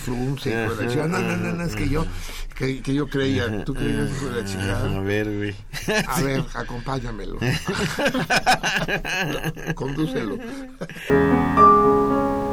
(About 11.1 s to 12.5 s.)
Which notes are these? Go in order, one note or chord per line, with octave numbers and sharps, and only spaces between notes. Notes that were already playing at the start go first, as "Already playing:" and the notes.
Already playing: E2 C#3 G#3
B3
G#3 D6
C#3
C#4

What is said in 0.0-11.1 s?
frunce. hijo de la Ajá, chingada. No, no, no, no, es que yo, que, que yo creía, tú creías, hijo de la A chingada. ver, güey. A ver, acompáñamelo. Condúcelo.